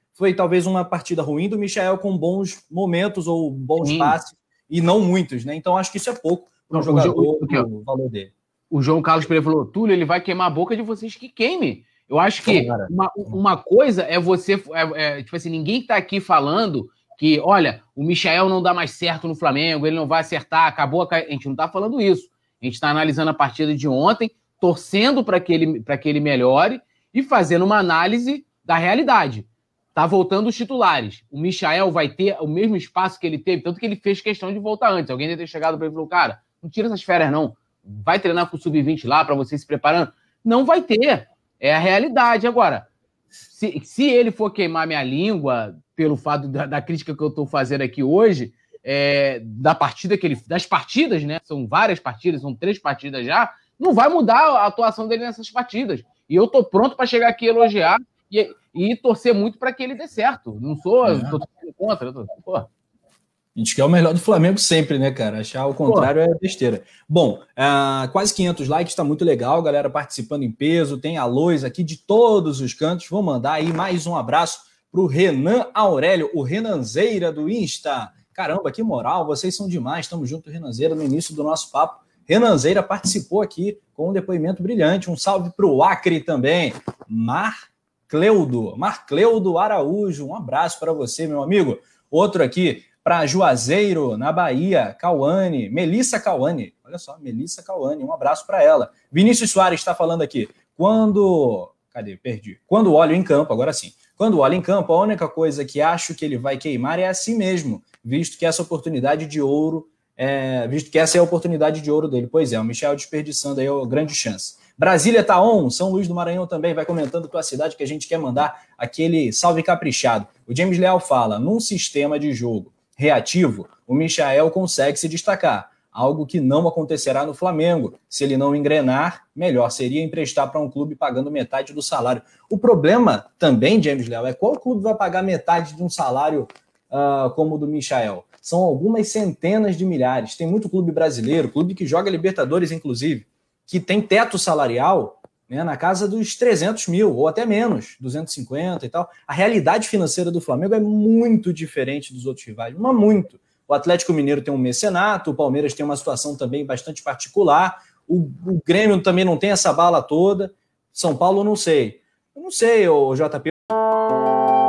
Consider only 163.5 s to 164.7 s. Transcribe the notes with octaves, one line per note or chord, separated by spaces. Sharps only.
A3
C6
C3
G5
G5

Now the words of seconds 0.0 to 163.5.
Foi talvez uma partida ruim do Michel com bons momentos ou bons passes, e não muitos, né? Então acho que isso é pouco para um jogador o, o, o valor dele o João Carlos Pereira falou: Túlio, ele vai queimar a boca de vocês que queime. Eu acho que uma, uma coisa é você. É, é, tipo assim, ninguém está aqui falando que, olha, o Michael não dá mais certo no Flamengo, ele não vai acertar, acabou a. A gente não está falando isso. A gente está analisando a partida de ontem, torcendo para que, ele, que ele melhore e fazendo uma análise da realidade. Tá voltando os titulares. O Michael vai ter o mesmo espaço que ele teve, tanto que ele fez questão de voltar antes. Alguém deve ter chegado para ele e falou: cara, não tira essas férias, não vai treinar com o sub-20 lá para você se preparando? Não vai ter. É a realidade. Agora, se, se ele for queimar minha língua pelo fato da, da crítica que eu estou fazendo aqui hoje, é, da partida que ele. Das partidas, né? São várias partidas, são três partidas já. Não vai mudar a atuação dele nessas partidas. E eu tô pronto para chegar aqui e elogiar e, e torcer muito para que ele dê certo. Não sou. É. Tô, contra. Tô, pô. A gente quer o melhor do Flamengo sempre, né, cara? Achar o contrário Pô. é besteira. Bom, uh, quase 500 likes, tá muito legal, galera participando em peso. Tem a Lois aqui de todos os cantos. Vou mandar aí mais um abraço pro Renan Aurélio, o Renanzeira do Insta. Caramba, que moral, vocês são demais. Estamos junto, Renanzeira, no início do nosso papo. Renanzeira participou aqui com um depoimento brilhante. Um salve pro Acre também. Marcleudo, Marcleudo Araújo, um abraço para você, meu amigo. Outro aqui, para Juazeiro, na Bahia, Cauane, Melissa Cauane, olha só, Melissa Cauane, um abraço para ela. Vinícius Soares está falando aqui, quando. Cadê? Perdi. Quando olho em campo, agora sim. Quando olho em campo, a única coisa que acho que ele vai queimar é assim mesmo, visto que essa oportunidade de ouro, é, visto que essa é a oportunidade de ouro dele. Pois é, o Michel desperdiçando aí a grande chance. Brasília tá on, São Luís do Maranhão também vai comentando tua cidade que a gente quer mandar aquele salve caprichado. O James Leal fala, num sistema de jogo reativo, o Michael consegue se destacar, algo que não acontecerá no Flamengo. Se ele não engrenar, melhor seria emprestar para um clube pagando metade do salário. O problema também, James Léo, é qual clube vai pagar metade de um salário uh, como o do Michael? São algumas centenas de milhares. Tem muito clube brasileiro, clube que joga Libertadores, inclusive, que tem teto salarial né, na casa dos 300 mil, ou até menos, 250 e tal. A realidade financeira do Flamengo é muito diferente dos outros rivais, mas muito. O Atlético Mineiro tem um mecenato, o Palmeiras tem uma situação também bastante particular, o, o Grêmio também não tem essa bala toda. São Paulo, não sei. Eu não sei, o JP.